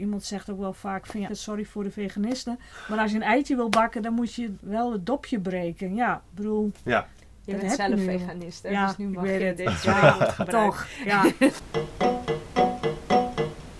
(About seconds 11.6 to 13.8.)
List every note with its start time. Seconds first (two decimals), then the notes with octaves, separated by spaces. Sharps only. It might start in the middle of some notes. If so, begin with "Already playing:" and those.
11.75 D#3
12.01 F#3 B3
12.28 D#3
12.56 F#3 B3
12.84 D#3
13.10 F#3 B3
13.38 D#3